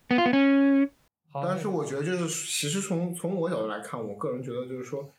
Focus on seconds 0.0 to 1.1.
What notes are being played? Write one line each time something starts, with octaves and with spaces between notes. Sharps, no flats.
B3
F4
B3
C#4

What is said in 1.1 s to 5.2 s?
好，但是我觉得就是，其实从从我角度来看，我个人觉得就是说，